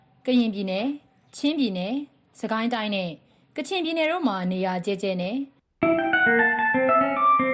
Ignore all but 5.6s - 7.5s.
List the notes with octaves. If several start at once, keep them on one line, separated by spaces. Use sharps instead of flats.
E4
G5
F#5
A#3
A5
A5
C4
E5
C#4
D6
C4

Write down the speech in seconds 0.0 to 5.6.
ကရင်ပြည်နယ်၊ချင်းပြည်နယ်၊စကိုင်းတိုင်းနဲ့ကချင်ပြည်နယ်တို့မှာနေရာကျဲကျဲနဲ့